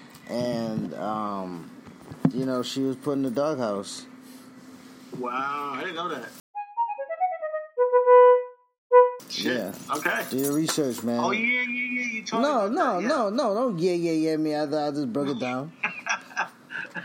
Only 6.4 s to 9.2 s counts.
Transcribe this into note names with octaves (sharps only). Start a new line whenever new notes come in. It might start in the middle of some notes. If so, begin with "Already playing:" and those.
G#5
A#5
G#5
C#5
E5
F#5
E5
D#5
D#5
B4
B4
B4
B4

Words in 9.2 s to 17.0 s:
Shit. Yeah. Okay. Do your research, man. Oh yeah, yeah, yeah. You told me No, about no, yeah. no, no, don't yeah, yeah, yeah me. I, I just broke it down.